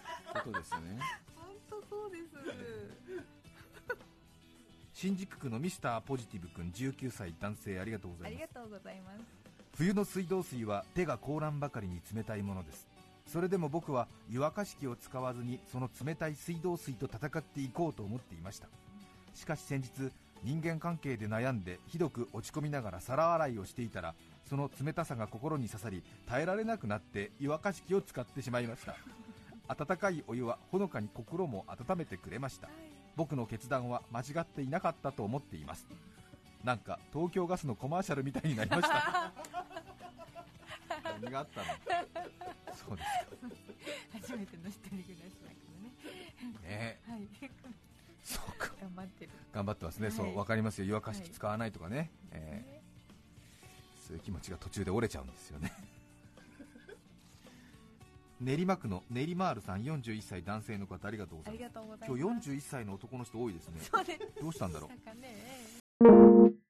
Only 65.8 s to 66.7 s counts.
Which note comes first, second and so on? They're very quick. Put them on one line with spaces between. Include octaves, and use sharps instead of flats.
A#3 A#4 G#3 F4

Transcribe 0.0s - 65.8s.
ことですね。本当そうです。新宿区のミスターポジティブ君19歳男性ありがとうございます。ありがとうございます。冬の水道水は手が凍らんばかりに冷たいものですそれでも僕は湯沸かし器を使わずにその冷たい水道水と戦っていこうと思っていました。しかし先日人間関係で悩んでひどく落ち込みながら皿洗いをしていたらその冷たさが心に刺さり耐えられなくなって湯沸かし器を使ってしまいました。温かいお湯はほのかに心も温めてくれました。僕の決断は間違っていなかったと思っています。なんか東京ガスのコマーシャルみたいになりました。何があったの？そうです初めての一人暮らしだからね。かね。はい。そうか。頑張ってる。頑張ってますね、はい。そう分かりますよ。湯沸かし器使わないとかね、えーそういう気持ちが途中で折れちゃうんですよね。練馬区の練馬ールさん41歳男性の方ありがとうございます。今日41歳の男の人多いですね。そうです。どうしたんだろう？